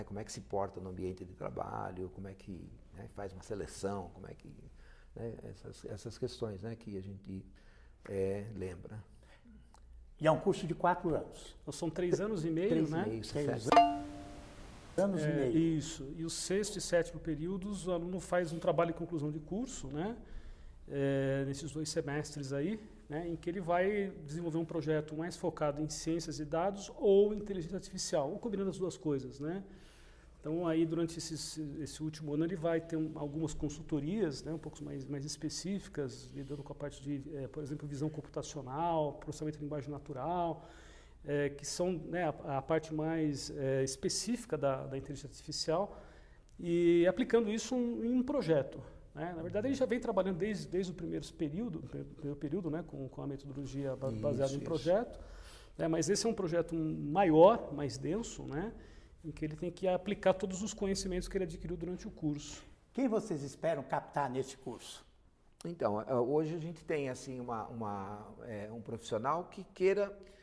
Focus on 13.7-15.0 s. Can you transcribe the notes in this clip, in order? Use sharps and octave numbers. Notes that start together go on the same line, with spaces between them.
D4 F5